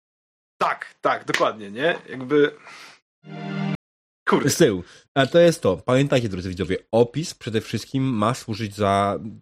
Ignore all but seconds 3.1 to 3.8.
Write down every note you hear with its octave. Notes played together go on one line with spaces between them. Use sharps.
D#3 G3 D4 F5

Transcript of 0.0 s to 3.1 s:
Tak, tak, dokładnie, nie? Jakby...